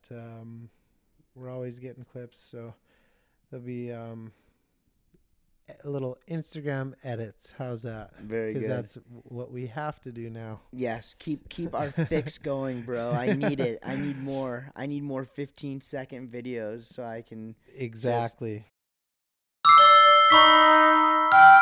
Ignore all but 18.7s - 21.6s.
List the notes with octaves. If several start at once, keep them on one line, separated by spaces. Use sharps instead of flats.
D6 E6 C7
D5 G7
D#4 B5 C#6 B6
G5 F6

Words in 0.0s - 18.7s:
um we're always getting clips, so there'll be um little Instagram edits. How's that? Very good. Because that's what we have to do now. Yes, keep keep our fix going, bro. I need it. I need more. I need more 15 second videos so I can Exactly.